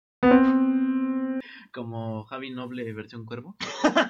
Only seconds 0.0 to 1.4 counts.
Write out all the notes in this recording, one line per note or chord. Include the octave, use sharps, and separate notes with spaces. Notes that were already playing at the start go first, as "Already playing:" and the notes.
B3
C4